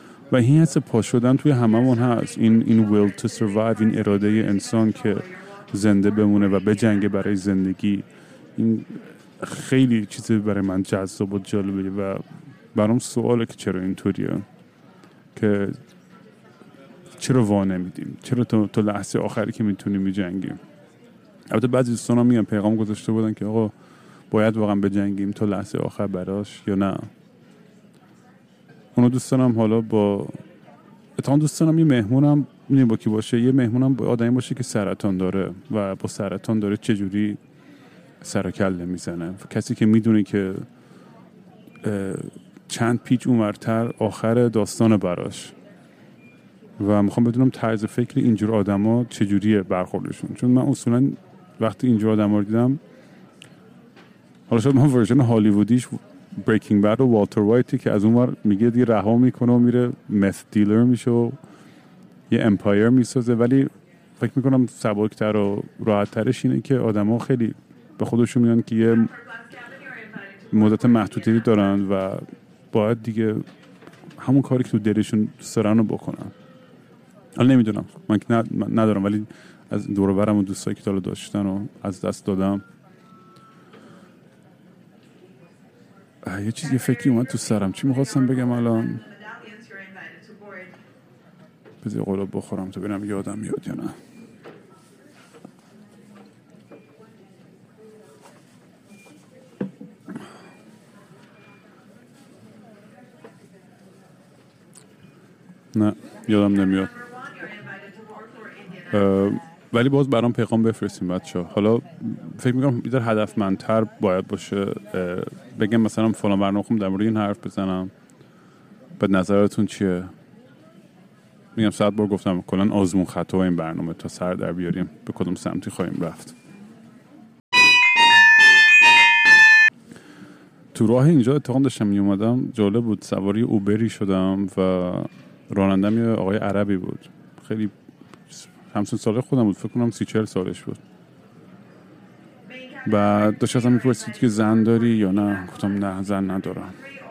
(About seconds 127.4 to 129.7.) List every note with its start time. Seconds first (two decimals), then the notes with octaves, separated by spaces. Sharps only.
127.54 B5 D#7
127.83 C7
127.97 A#5
128.10 A6
128.40 A5 G7
128.68 D#7
128.83 A#5
128.97 C7
129.25 A5 A6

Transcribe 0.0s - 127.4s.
و این حس پا شدن توی هممون هست. این این will to survive این اراده انسان که زنده بمونه و بجنگه برای زندگی. این خیلی چیزی برای من جذاب و جالبه و برام سواله که چرا اینطوریه. که چرا وا نمیدیم؟ چرا تو, تو لحظه آخری که می‌تونیم میجنگیم؟ البته بعضی دوستان میگن پیغام گذاشته بودن که آقا باید واقعا بجنگیم تا لحظه آخر براش یا نه؟ اونو دوست دارم حالا با اتفاقا دوست دارم یه مهمونم می‌دونی با کی باشه؟ یه مهمونم با آدمی باشه که سرطان داره و با سرطان داره چجوری سر کله می‌زنه. کسی که می‌دونه که چند پیچ اونورتر آخر داستان براش. و می‌خوام بدونم طرز فکر اینجور آدما چجوریه برخوردشون. چون من اصولا وقتی اینجور آدم رو دیدم حالا شاید من version هالیوودیش Breaking Bad و Walter White ی که از اونور میگه دیگه رها می‌کنه و میره مث dealer میشه و یه empire می‌سازه ولی فکر می‌کنم سبکتر و راحتترش اینه که آدما خیلی به خودشون میان که یه مدت محدودی دارن و باید دیگه همون کاری که تو دلشون سرانو رو بکنن. حالا نمی‌دونم من که ندارم ولی از دور برم و دوستایی که تالا داشتن و از دست دادم. یه چیز یه فکری اومد تو سرم. چی می‌خواستم بگم الان؟ بذار قلوب بخورم تو ببینم یادم میاد یا نه. نه یادم نمیاد. ولی باز برام پیغام بفرستیم بچه حالا فکر می‌کنم بیدار هدفمندتر باید باشه بگم مثلا فلان برنامه در مورد این حرف بزنم. به نظرتون چیه؟ میگم صد بار گفتم کلا آزمون خطا این برنامه تا سر در بیاریم. به کدوم سمتی خواهیم رفت.